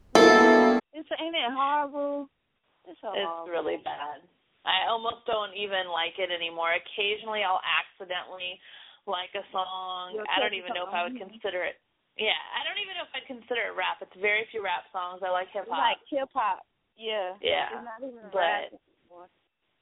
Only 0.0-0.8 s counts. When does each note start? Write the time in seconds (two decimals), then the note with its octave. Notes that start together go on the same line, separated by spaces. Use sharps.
0.15 G2 A#3 B3 E4 F#4 A4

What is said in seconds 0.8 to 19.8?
it's ain't it horrible? It's so It's horrible. really bad. I almost don't even like it anymore. Occasionally, I'll accidentally like a song. You'll I don't even know if. I would consider it. Yeah, I don't even know if I'd consider it rap. It's very few rap songs. I like hip hop. like hip hop. Yeah. Yeah, It's not even but rap anymore.